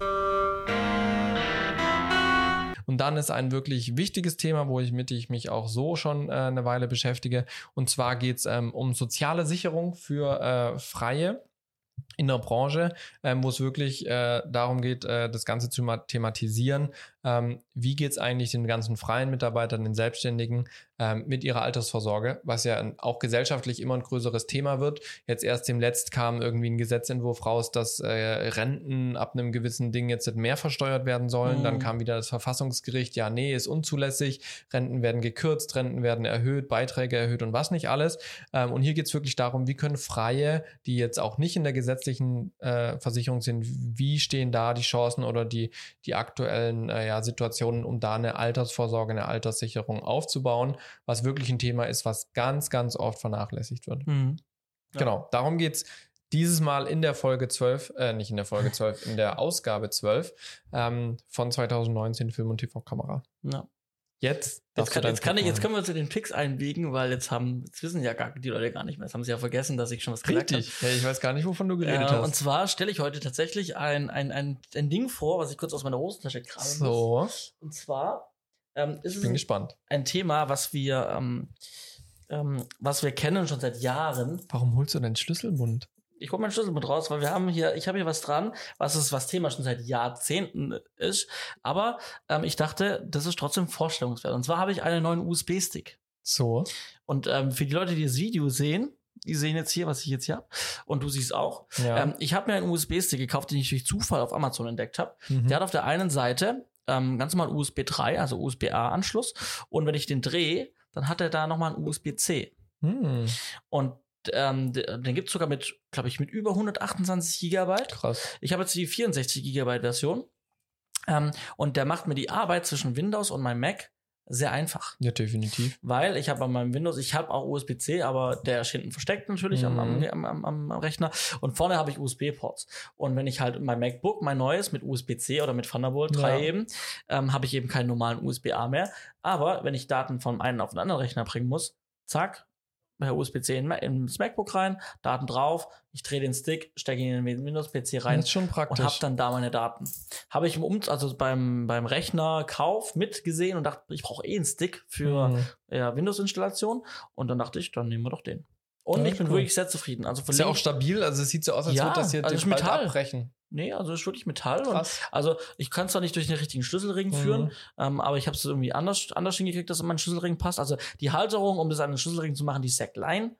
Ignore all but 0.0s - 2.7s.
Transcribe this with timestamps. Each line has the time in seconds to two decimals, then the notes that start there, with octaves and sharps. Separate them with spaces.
0.01 G3
0.68 G#2 A#3
1.37 E3 G3
1.78 F2 E4
2.11 F#4